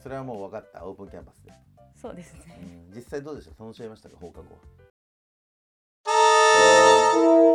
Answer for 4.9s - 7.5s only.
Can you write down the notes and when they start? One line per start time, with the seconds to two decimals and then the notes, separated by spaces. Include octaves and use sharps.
6.08 A4 D#5 A#5
6.55 D#2 A2 C5
7.13 E4 A#4